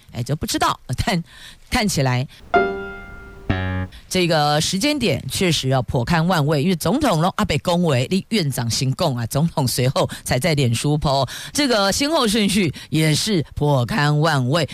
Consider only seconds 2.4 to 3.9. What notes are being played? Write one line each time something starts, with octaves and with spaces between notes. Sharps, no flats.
G3 F5
F#2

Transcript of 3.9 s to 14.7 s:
这个时间点确实要颇堪万位，因为总统喽阿北恭维，立院长行供啊，总统随后才在脸书 po，这个先后顺序也是颇堪万位。